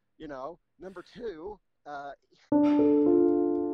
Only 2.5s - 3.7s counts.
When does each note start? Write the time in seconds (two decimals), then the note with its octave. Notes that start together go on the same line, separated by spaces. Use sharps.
2.52 D4
2.79 A4
3.06 F4